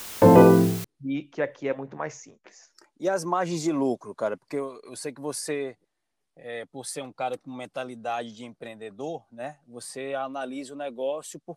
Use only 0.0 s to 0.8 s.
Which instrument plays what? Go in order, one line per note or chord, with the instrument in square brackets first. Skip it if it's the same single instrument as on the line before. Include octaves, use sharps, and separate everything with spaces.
[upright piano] A2 F3 C4 A4 C5
G4 B4